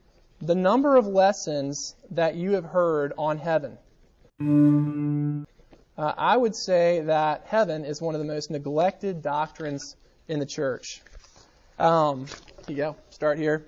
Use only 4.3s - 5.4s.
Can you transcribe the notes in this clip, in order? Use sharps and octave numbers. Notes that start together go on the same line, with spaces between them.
D3 D4
D3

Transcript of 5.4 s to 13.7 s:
Uh, I would say that heaven is one of the most neglected doctrines in the church. Um, here you go. Start here.